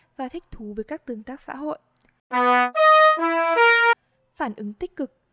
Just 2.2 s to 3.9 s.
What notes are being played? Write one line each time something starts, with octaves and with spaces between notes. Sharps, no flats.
B3
D#5
E4
A#4